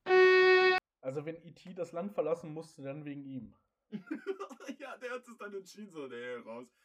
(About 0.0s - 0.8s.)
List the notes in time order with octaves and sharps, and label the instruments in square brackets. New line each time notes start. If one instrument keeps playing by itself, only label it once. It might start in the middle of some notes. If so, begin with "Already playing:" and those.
[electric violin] F#4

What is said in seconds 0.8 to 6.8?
Also wenn E.T. das Land verlassen musste, dann wegen ihm. ja, der hat es dann entschieden, so, nee, raus.